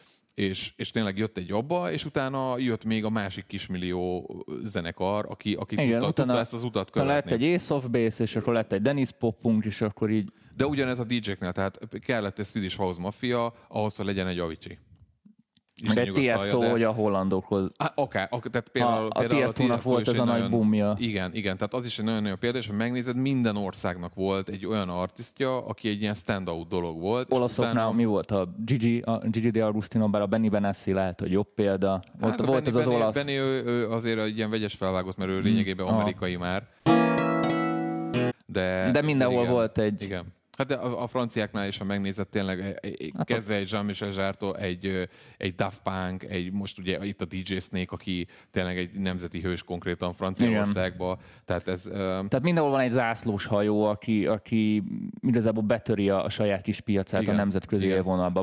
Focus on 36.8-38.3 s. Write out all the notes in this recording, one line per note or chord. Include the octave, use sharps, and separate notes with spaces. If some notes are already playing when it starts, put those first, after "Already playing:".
E3 A#3 C#4
E5
F#5
E5
B2 G#3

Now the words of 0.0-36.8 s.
És, és tényleg jött egy abba, és utána jött még a másik kismillió zenekar, aki, aki Igen, tudta, tudta ezt az utat követni. lett egy Ace of Base, és akkor lett egy Dennis Popunk, és akkor így... De ugyanez a DJ-knél, tehát kellett egy Swedish House Mafia, ahhoz, hogy legyen egy Avicii meg egy Tiesto, de... hogy a hollandokhoz. Á, akár, akár, tehát például, a, a Tiesto-nak volt ez a nagy bumja. Igen, igen, tehát az is egy nagyon jó példa, és ha megnézed, minden országnak volt egy olyan artistja, aki egy ilyen standout dolog volt. Olaszoknál utána... mi volt? A Gigi, a Gigi de Agustino, bár a Benny Benassi lehet, hogy jobb példa. Hát ott volt Benny, az az olasz. Benny ő, ő azért egy ilyen vegyes felvágott, mert ő lényegében hmm. amerikai már.